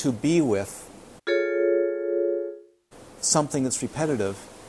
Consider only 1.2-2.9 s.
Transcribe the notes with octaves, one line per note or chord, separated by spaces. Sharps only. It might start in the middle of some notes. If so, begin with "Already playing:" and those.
F4 G#4 A4 C#5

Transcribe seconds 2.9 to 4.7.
something that's repetitive